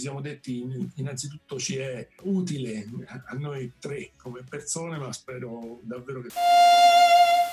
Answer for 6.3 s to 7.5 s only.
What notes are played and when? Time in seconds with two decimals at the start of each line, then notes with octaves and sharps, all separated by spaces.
6.41 F5